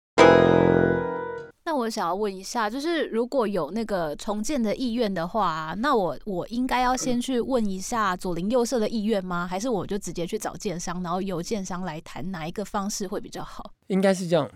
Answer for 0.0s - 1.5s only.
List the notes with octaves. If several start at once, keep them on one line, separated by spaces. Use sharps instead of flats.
F1 C4 E4 G#4 A#4 B4